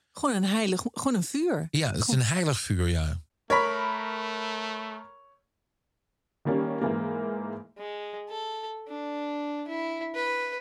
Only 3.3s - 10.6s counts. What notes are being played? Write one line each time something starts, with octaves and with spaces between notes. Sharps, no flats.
A3 A#4 C#5 B5 B6
D#3 G3 A#3 C#4
G#2 E3 A#3
G#3
A4
D4
E4
B4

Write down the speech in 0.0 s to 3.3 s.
Gewoon een heilig, gewoon een vuur. Ja, het is een heilig vuur, ja.